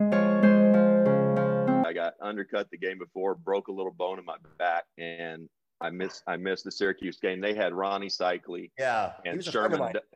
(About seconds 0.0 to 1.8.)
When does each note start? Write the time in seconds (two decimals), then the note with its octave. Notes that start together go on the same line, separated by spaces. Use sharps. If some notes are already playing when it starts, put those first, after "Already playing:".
Already playing: G#3
0.12 F3 C#5
0.42 G#3 C5
0.74 F3
1.05 C#3
1.36 F3
1.67 C4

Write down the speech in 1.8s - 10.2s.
I got undercut the game before, broke a little bone in my back, and I missed I missed the Syracuse game. They had Rony Seikaly, yeah, and Sherman